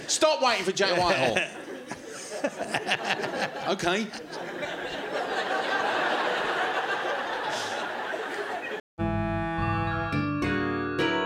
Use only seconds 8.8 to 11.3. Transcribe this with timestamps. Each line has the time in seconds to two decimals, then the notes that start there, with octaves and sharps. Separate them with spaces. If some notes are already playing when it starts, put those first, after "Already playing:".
8.99 G1 G#2 E3 G#3
9.58 F#1 B1 G#2 C#6 D6
9.87 F6 G#6
10.12 G2 D3 A3 D4
10.42 D1 G3 A#3 F#4 G#4 C#6 F#6
10.99 F#3 E4 A#4 B4 G#6 F7 F#7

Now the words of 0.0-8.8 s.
Stop waiting for Jack Whitehall. Okay.